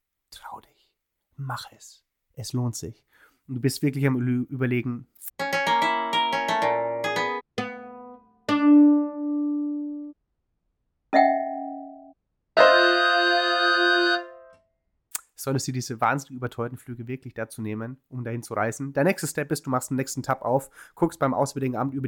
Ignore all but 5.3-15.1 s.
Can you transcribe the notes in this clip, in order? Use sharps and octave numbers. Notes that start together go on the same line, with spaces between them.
C#4
C#4
A#3
E4
A#4
C#4
A3
A#2
G#4
B3
B3
D4
C#4 D#5 E5 F#5 G5
F4 C5 D#5 E5 D#6 F#6 G6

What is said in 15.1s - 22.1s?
solltest du diese wahnsinnig überteuerten Flüge wirklich dazu nehmen, um dahin zu reisen. Der nächste Step ist, du machst den nächsten Tab auf, guckst beim Auswärtigen Amt über